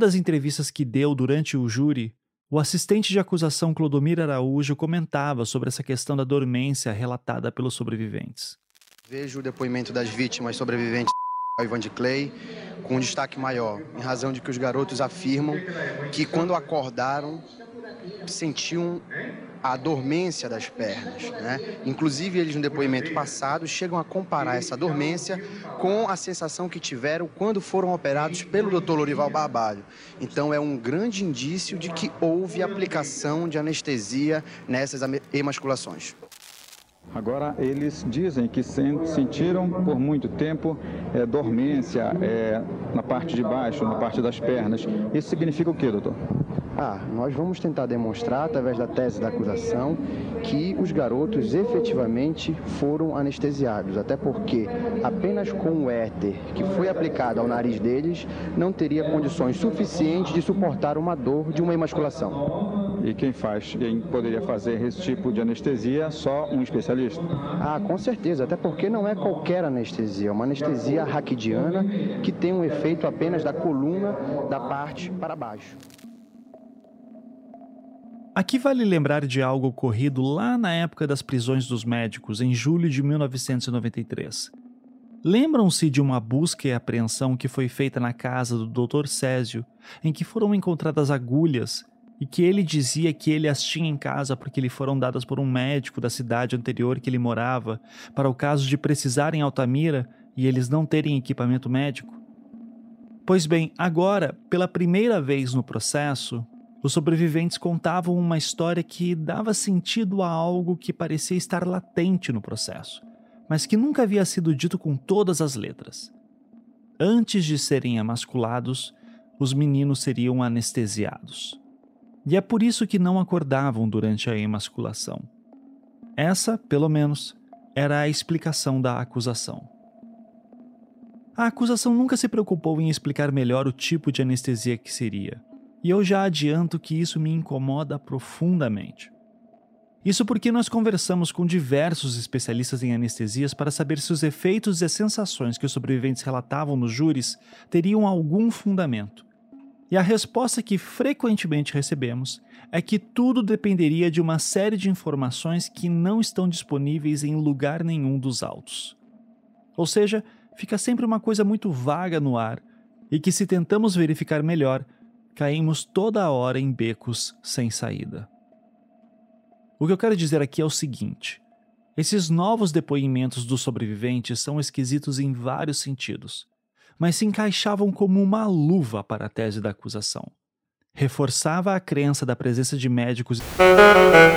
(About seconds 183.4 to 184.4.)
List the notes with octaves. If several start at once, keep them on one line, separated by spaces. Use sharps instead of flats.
F#3
G#3
F#3
E3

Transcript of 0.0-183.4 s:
das entrevistas que deu durante o júri, o assistente de acusação Clodomir Araújo comentava sobre essa questão da dormência relatada pelos sobreviventes. Vejo o depoimento das vítimas sobreviventes Ivan de Clay com um destaque maior, em razão de que os garotos afirmam que quando acordaram sentiam a dormência das pernas. Né? Inclusive, eles no depoimento passado chegam a comparar essa dormência com a sensação que tiveram quando foram operados pelo Dr. Lorival Barbalho. Então, é um grande indício de que houve aplicação de anestesia nessas emasculações. Agora, eles dizem que sentiram por muito tempo é, dormência é, na parte de baixo, na parte das pernas. Isso significa o que, doutor? Ah, nós vamos tentar demonstrar, através da tese da acusação, que os garotos efetivamente foram anestesiados, até porque apenas com o éter que foi aplicado ao nariz deles não teria condições suficientes de suportar uma dor de uma emasculação. E quem faz, quem poderia fazer esse tipo de anestesia, só um especialista? Ah, com certeza, até porque não é qualquer anestesia, é uma anestesia raquidiana que tem um efeito apenas da coluna da parte para baixo. Aqui vale lembrar de algo ocorrido lá na época das prisões dos médicos, em julho de 1993. Lembram-se de uma busca e apreensão que foi feita na casa do Dr. Césio, em que foram encontradas agulhas e que ele dizia que ele as tinha em casa porque lhe foram dadas por um médico da cidade anterior que ele morava, para o caso de precisar em Altamira e eles não terem equipamento médico? Pois bem, agora, pela primeira vez no processo, os sobreviventes contavam uma história que dava sentido a algo que parecia estar latente no processo, mas que nunca havia sido dito com todas as letras. Antes de serem emasculados, os meninos seriam anestesiados. E é por isso que não acordavam durante a emasculação. Essa, pelo menos, era a explicação da acusação. A acusação nunca se preocupou em explicar melhor o tipo de anestesia que seria, e eu já adianto que isso me incomoda profundamente. Isso porque nós conversamos com diversos especialistas em anestesias para saber se os efeitos e as sensações que os sobreviventes relatavam nos júris teriam algum fundamento. E a resposta que frequentemente recebemos é que tudo dependeria de uma série de informações que não estão disponíveis em lugar nenhum dos autos. Ou seja, fica sempre uma coisa muito vaga no ar e que, se tentamos verificar melhor, caímos toda hora em becos sem saída. O que eu quero dizer aqui é o seguinte: esses novos depoimentos dos sobreviventes são esquisitos em vários sentidos, mas se encaixavam como uma luva para a tese da acusação. Reforçava a crença da presença de médicos